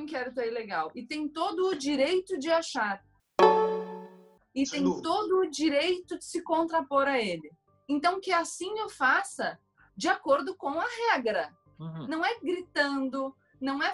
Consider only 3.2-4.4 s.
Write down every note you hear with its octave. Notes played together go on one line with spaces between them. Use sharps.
F#3 A4